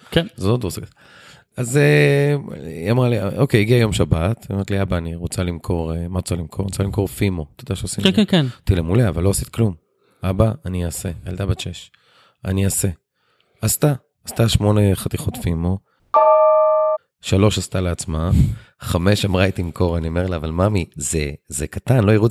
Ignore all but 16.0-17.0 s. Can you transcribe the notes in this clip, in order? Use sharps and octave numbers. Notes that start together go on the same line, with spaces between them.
D#5 A5 D6